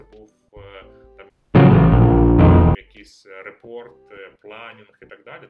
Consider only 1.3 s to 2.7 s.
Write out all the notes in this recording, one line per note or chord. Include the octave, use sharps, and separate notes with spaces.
A2 C#3 F3 F#3
A1
A#1
F2 B2 D#3
E1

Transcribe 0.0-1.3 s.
був е, там